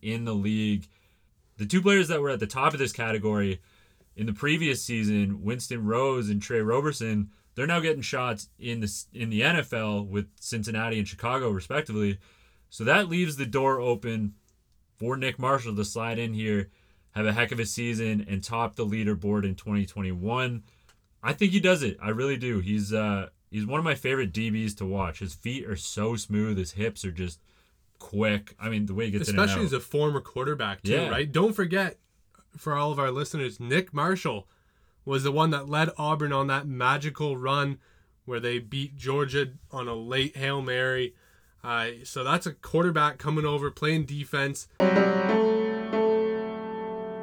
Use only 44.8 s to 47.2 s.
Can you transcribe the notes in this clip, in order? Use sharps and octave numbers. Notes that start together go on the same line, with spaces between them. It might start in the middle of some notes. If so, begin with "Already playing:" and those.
Already playing: F#3 G3 C4
G3
A3
A3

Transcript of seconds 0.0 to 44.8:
in the league. The two players that were at the top of this category in the previous season, Winston Rose and Tre Roberson, they're now getting shots in the in the NFL with Cincinnati and Chicago respectively. So that leaves the door open for Nick Marshall to slide in here, have a heck of a season, and top the leaderboard in 2021. I think he does it. I really do. He's uh he's one of my favorite DBs to watch. His feet are so smooth. His hips are just quick. I mean, the way he gets Especially in and as a former quarterback, too, Yeah. right? Don't forget, for all of our listeners, Nick Marshall was the one that led Auburn on that magical run where they beat Georgia on a late Hail Mary. Uh, so that's a quarterback coming over, playing defense.